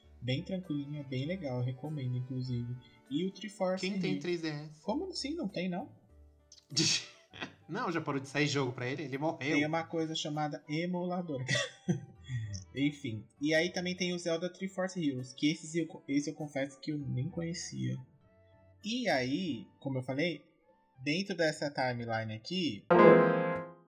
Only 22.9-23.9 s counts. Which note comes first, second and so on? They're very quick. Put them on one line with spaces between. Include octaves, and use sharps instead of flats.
F3 A#3 G#3 E3 C4